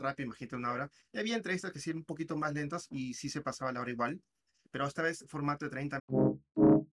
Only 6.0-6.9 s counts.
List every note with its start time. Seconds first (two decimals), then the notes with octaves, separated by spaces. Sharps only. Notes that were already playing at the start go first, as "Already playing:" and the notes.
6.11 C#2 C3 D#3
6.58 D#2 C#3 G#3 D#4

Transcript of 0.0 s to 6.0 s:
rápido, imagínate una hora, y había entrevistas que sí eran un poquito más lentas y sí se pasaba la hora igual, pero esta vez formato de 30